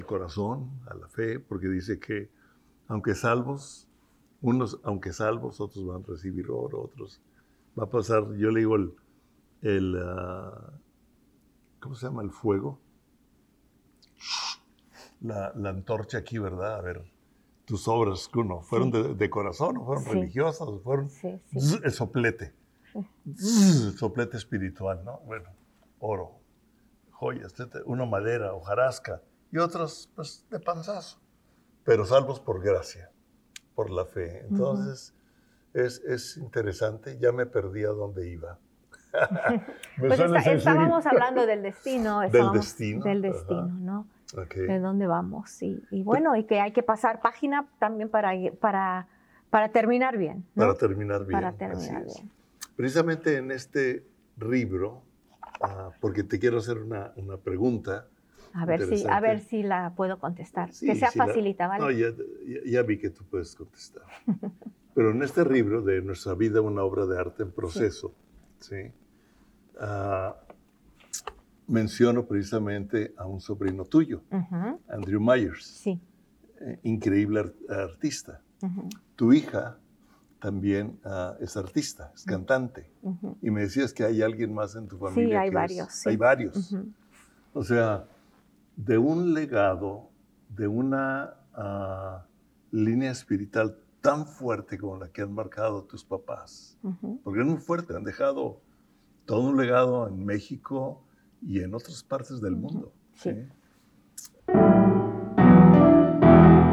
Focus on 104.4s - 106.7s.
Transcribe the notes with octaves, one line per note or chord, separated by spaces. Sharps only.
F#4
B1 A2 G3 E4
E2 B2 F#3 F#4
D4
E4
E1 E2 B2 E4
F#4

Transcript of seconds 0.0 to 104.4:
corazón, a la fe, porque dice que aunque salvos, unos aunque salvos, otros van a recibir oro, otros va a pasar, yo le digo el, el ah, ¿cómo se llama? El fuego. La, la antorcha aquí, ¿verdad? A ver, tus obras, uno, ¿fueron de, de corazón o fueron Sí. religiosas o fueron Sí, el soplete. Zzz, soplete espiritual, ¿no? Bueno, oro, joyas, uno madera, hojarasca y otros, pues, de panzazo. Pero salvos por gracia, por la fe. Entonces, es, es interesante. Ya me perdí a dónde iba. Pues está- estábamos hablando del destino. Del destino, Del ajá. destino, ¿no? De dónde vamos. Y bueno, y que hay que pasar página también para, para, para terminar bien. ¿no? Para terminar bien. Para así terminar es. bien. Precisamente en este libro, ah, porque te quiero hacer una, una pregunta. A ver, si, a ver si la puedo contestar. Sí, que sea la- facilita, ¿vale? No, ya, ya- ya vi que tú puedes contestar. Pero en este libro de Nuestra vida, una obra de arte en proceso, ¿sí? Ah, menciono precisamente a un sobrino tuyo, Andrew Myers, Sí. eh, increíble ar- artista. Tu hija también ah, es artista, es cantante. Y me decías que hay alguien más en tu familia. Sí, hay que es- varios. sí. Hay varios. O sea, de un legado, de una ah, línea espiritual tan fuerte como la que han marcado tus papás. Porque es muy fuerte, han dejado todo un legado en México y en otras partes del mundo. Sí. ¿sí?